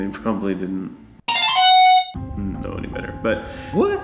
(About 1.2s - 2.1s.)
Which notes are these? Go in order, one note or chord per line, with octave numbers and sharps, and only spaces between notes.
A#5
F5
A5
C6
F#5